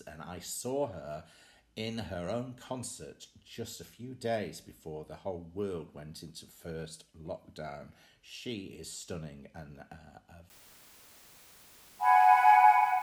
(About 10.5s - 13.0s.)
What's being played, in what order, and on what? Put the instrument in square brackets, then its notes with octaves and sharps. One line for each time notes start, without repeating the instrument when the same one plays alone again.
[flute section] F#5 G#5 B5